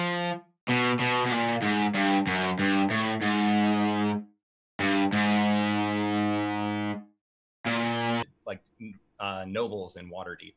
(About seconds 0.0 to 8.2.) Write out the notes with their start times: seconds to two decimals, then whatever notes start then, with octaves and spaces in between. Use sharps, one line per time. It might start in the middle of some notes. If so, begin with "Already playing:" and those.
Already playing: F3
0.68 B2
0.99 B2
1.26 B2
1.32 A#2
1.63 G#2
1.95 G2
2.27 F#2
2.59 G2
2.90 A2
3.21 G#2
4.80 G2
5.13 G#2
7.66 A#2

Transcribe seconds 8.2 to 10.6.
like uh, nobles in Waterdeep.